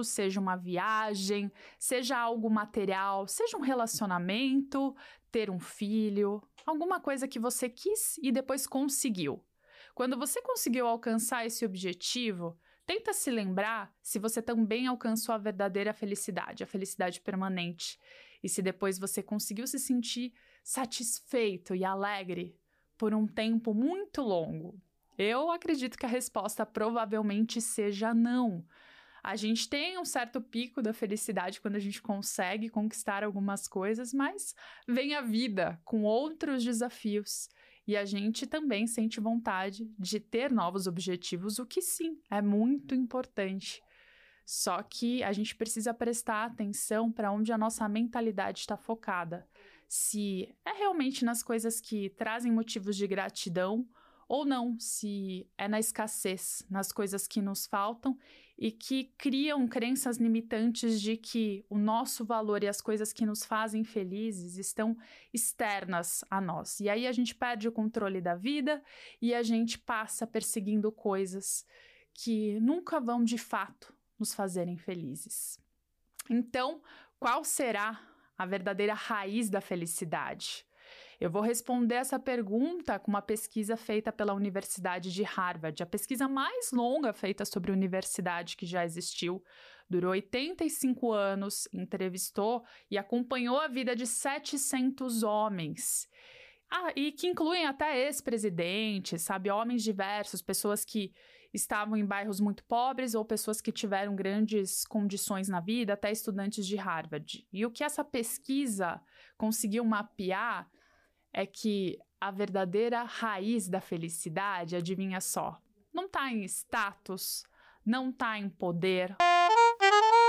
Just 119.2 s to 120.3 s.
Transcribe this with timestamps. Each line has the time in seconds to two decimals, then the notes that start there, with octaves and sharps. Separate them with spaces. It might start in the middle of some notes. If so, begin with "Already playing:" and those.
Already playing: F4
119.49 A4
119.56 A#4
119.82 G4
119.91 G#4
120.01 A4
120.11 A#4